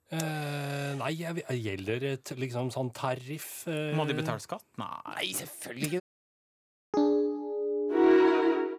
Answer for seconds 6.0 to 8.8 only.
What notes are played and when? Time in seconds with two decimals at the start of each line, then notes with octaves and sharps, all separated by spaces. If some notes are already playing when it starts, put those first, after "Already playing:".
6.94 D4 G#4
7.93 E4 F#4 A#4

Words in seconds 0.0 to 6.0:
Uh, nei, jeg, jeg gjelder et liksom sånn tariff uh... Må de betale skatt? Nei. Selvfølgelig ikke.